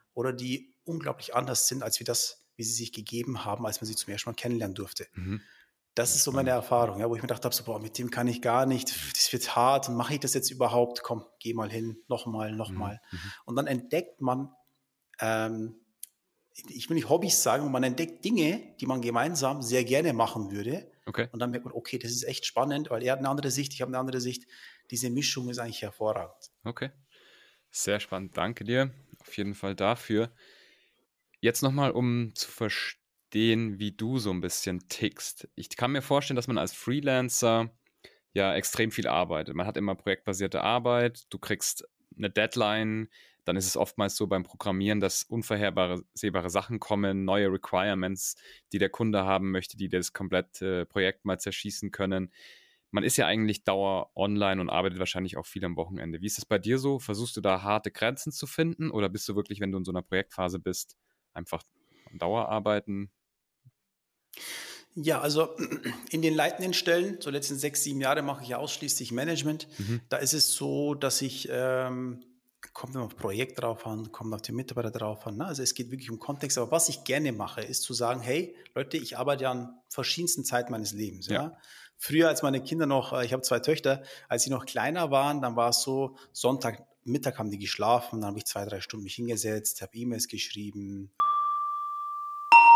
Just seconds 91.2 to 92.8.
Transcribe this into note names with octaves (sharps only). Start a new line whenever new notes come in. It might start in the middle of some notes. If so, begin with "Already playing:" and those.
Already playing: D6
A#5